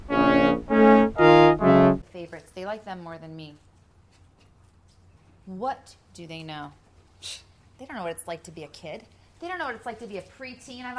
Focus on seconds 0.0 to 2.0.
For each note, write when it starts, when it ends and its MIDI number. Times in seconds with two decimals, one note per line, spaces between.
0.11 0.53 34
0.11 0.53 49
0.11 0.53 61
0.70 1.03 57
0.70 1.03 61
0.70 1.03 63
1.17 1.51 51
1.17 1.51 65
1.17 1.51 70
1.17 1.51 75
1.17 1.51 77
1.17 1.51 80
1.61 1.89 49
1.61 1.89 54
1.61 1.89 56
1.61 1.89 57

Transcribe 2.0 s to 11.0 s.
favorites. They like them more than me. What do they know? They don't know what it's like to be a kid. They don't know what it's like to be a preteen. I have